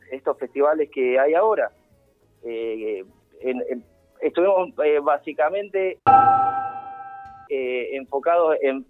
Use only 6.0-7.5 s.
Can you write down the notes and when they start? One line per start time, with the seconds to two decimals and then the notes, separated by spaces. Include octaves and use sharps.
6.07 G5 E6